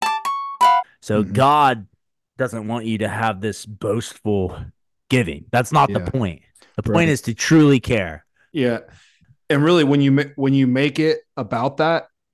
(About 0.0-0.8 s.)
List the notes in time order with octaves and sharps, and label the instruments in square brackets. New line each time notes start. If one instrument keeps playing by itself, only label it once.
[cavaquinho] A5 D6
C#6
F5 F#5 B5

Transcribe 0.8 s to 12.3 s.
so Mhm. God doesn't want you to have this boastful giving. That's not Yeah. the point. The Right. point is to truly care. Yeah. And really when you when you make it about that,